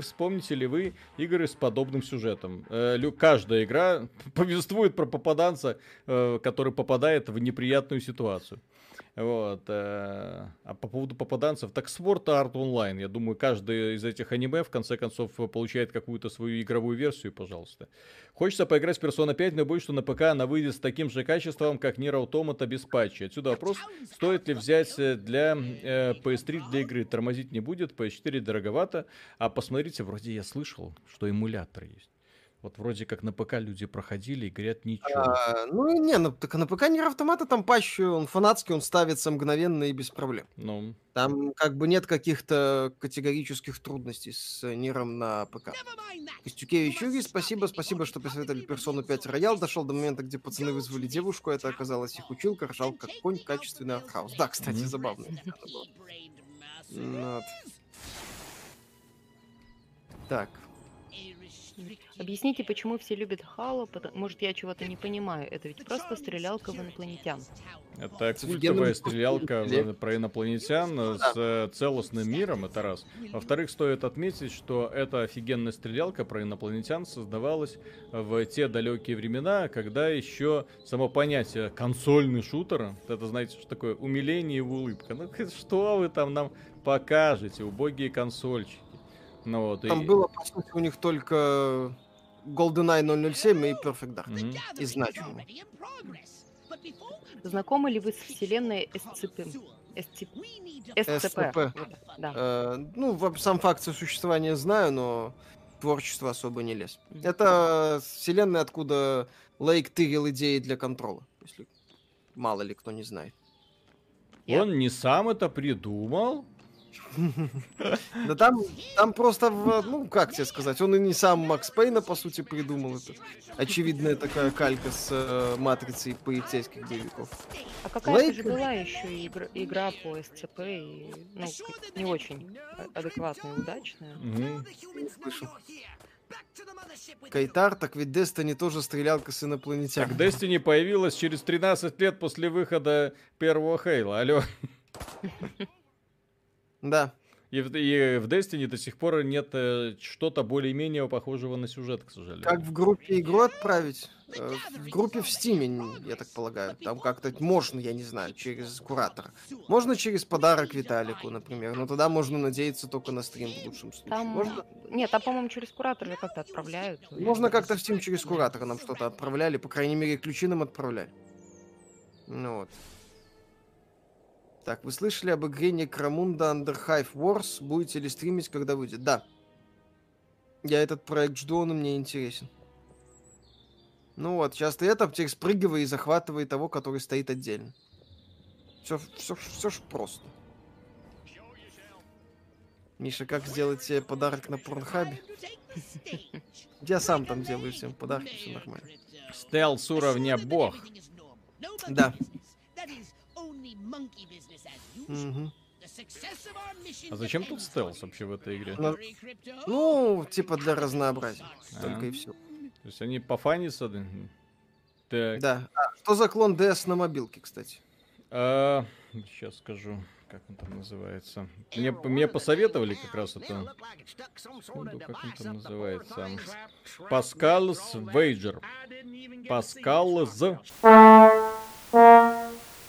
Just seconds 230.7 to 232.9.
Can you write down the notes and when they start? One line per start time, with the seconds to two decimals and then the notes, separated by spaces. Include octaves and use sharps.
230.85 A3
231.94 A#3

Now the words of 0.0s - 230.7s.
Вспомните ли вы игры с подобным сюжетом? Э, каждая игра повествует про попаданца, э, который попадает в неприятную ситуацию. Вот. э, а по поводу попаданцев, так Sword Art Online. Я думаю, каждый из этих аниме в конце концов получает какую-то свою игровую версию, пожалуйста. Хочется поиграть в Persona 5, но боюсь, что на ПК она выйдет с таким же качеством, как Nier Automata без патча. Отсюда вопрос, стоит ли взять э, для э, PS3 для игры. Тормозить не будет, PS4 дороговато. А посмотрите, вроде я слышал, что эмулятор есть. Вот вроде как на ПК люди проходили и говорят ничего. А, ну, не, ну, так на ПК Нир Автомата там патч, он фанатский, он ставится мгновенно и без проблем. Ну, Там как бы нет каких-то категорических трудностей с Ниром на ПК. Костюкевич Юрий, спасибо, спасибо, что посоветовали персону 5 Роял. Дошел до момента, где пацаны вызвали девушку, это оказалось их училка, ржал как конь, качественный артхаус. Да, кстати, Мгм. забавно. вот. Так, Объясните, почему все любят Хало? пото- Может, я чего-то не понимаю. Это ведь просто стрелялка в инопланетян. это культовая стрелялка про инопланетян с э, целостным миром, это раз. Во-вторых, стоит отметить, что эта офигенная стрелялка про инопланетян создавалась в те далекие времена, когда еще само понятие консольный шутер, это знаете, что такое умиление и улыбка. Ну что вы там нам покажете, убогие консольчики. Ну вот, там и- было, по сути, у них только GoldenEye 007 и Perfect Dark. Мгм. И значимые. Знакомы ли вы с вселенной SCP? SCP? SCP. SCP. Вот, Да. Э, ну, сам факт существования знаю, но творчество особо не лез. Мгм. Это вселенная, откуда Лейк тырил идеи для контрола. Если мало ли кто не знает. Он не сам это придумал. Да там, там просто, в- ну, как тебе сказать, он и не сам Макс Пейна, по сути, придумал это. Очевидная такая калька с э, матрицей полицейских боевиков. А какая-то Лейк- же была еще игра, игра по SCP, и, ну, не очень адекватная и удачная. Слышал. Кайтар, так ведь Destiny тоже стрелялка с Так, инопланетянами. Destiny появилась через 13 лет после выхода первого Хейла. Алло. Да. И в, и в Destiny до сих пор нет э, что-то более-менее похожего на сюжет, к сожалению. Как в группе игру отправить? Э, В группе в Стиме, я так полагаю. Там как-то можно, я не знаю, через куратора. Можно через подарок Виталику, например. Но тогда можно надеяться только на стрим в лучшем случае. Там... Можно, Нет, там, по-моему, через куратора как-то отправляют. можно как-то в Steam через куратора нам что-то отправляли. По крайней мере, ключи нам отправляли. Ну вот. Так, вы слышали об игре Necromunda Under Hive Wars? Будете ли стримить, когда выйдет? Да. Я этот проект жду, он мне интересен. Ну вот, сейчас ты это, теперь спрыгивай и захватывай того, который стоит отдельно. Все, все, все ж просто. Миша, как сделать себе подарок на порнхабе? Я сам там делаю всем подарки, все нормально. Стелс уровня бог. Да. А зачем тут стелс вообще в этой игре? Ну, Ну, типа для разнообразия. А. Только и все. То есть они пофанятся? да? Так, Да. А что за клон DS на мобилке, кстати? сейчас скажу, как он там называется. Мне, мне посоветовали как раз это. Секунду, как он там называется? Паскалс Вейджер. Паскалс